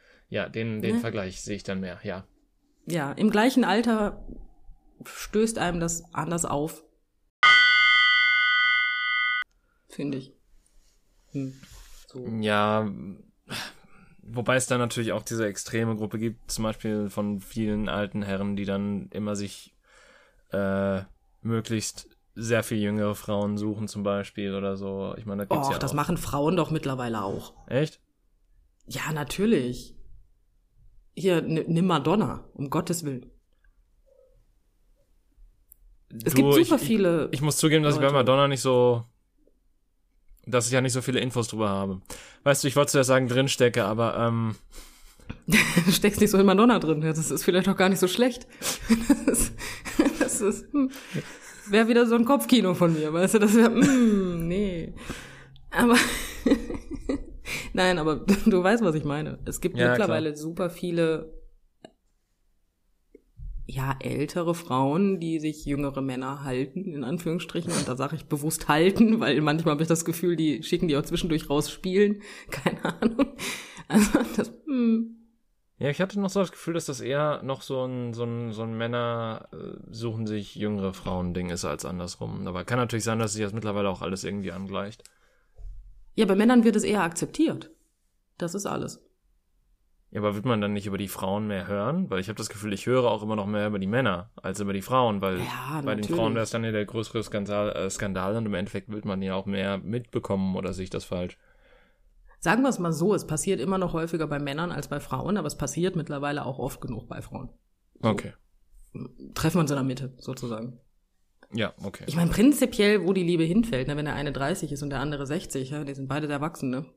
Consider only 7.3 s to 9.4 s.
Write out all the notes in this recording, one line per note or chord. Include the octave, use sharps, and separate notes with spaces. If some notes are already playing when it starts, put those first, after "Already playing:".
D#6 F#6 B6 C7 G7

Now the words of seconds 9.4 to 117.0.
finde ich. Hm. So. Ja, wobei es dann natürlich auch diese extreme Gruppe gibt, zum Beispiel von vielen alten Herren, die dann immer sich äh, möglichst sehr viel jüngere Frauen suchen zum Beispiel oder so. Ich meine, da gibt's Och, ja das auch. machen Frauen doch mittlerweile auch. Echt? Ja, natürlich. Hier, nimm Madonna, um Gottes Willen. Es Du, gibt super ich, viele. Ich, ich muss zugeben, dass ich bei Leute. Madonna nicht so, dass ich ja nicht so viele Infos drüber habe. Weißt du, ich wollte zuerst sagen drinstecke, aber ähm, du steckst nicht so in Madonna drin. Das ist vielleicht auch gar nicht so schlecht. Das ist, hm, wäre wieder so ein Kopfkino von mir, weißt du? Das wäre, hm, nee. Aber nein, aber du weißt, was ich meine. Es gibt Ja, mittlerweile super viele ja ältere Frauen, die sich jüngere Männer halten, in Anführungsstrichen. Und da sage ich bewusst halten, weil manchmal habe ich das Gefühl, die schicken die auch zwischendurch raus spielen. Keine Ahnung. Also das, hm. Ja, ich hatte noch so das Gefühl, dass das eher noch so ein, so ein, so ein Männer äh, suchen sich jüngere Frauen-Ding ist als andersrum. Aber kann natürlich sein, dass sich das mittlerweile auch alles irgendwie angleicht. Ja, bei Männern wird es eher akzeptiert. Das ist alles. Ja, aber wird man dann nicht über die Frauen mehr hören? Weil ich habe das Gefühl, ich höre auch immer noch mehr über die Männer als über die Frauen, weil Ja, bei den. Frauen wäre es dann ja der größere Skandal, äh, Skandal und im Endeffekt wird man ja auch mehr mitbekommen oder sehe ich das falsch? Sagen wir es mal so, es passiert immer noch häufiger bei Männern als bei Frauen, aber es passiert mittlerweile auch oft genug bei Frauen. Okay. Treffen wir uns in der Mitte, sozusagen. Ja, okay. Ich meine, prinzipiell, wo die Liebe hinfällt, ne, wenn der eine 30 ist und der andere 60, ja, die sind beide erwachsen, ne?